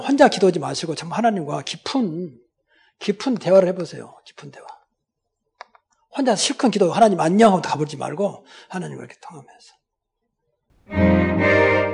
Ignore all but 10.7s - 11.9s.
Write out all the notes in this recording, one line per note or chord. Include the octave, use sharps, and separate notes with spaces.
F2 A#2 F3 G3 D#4
G2 D#4 G4 A#4 C5 D5